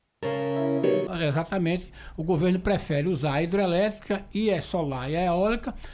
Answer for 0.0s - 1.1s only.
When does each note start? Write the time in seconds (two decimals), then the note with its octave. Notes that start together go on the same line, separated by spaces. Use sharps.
0.23 C#3 C#4 A#4 A5
0.56 E4
0.83 B2 D#3 G3 C#5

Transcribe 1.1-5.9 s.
exatamente o governo prefere usar a hidrelétrica e a solar e a eólica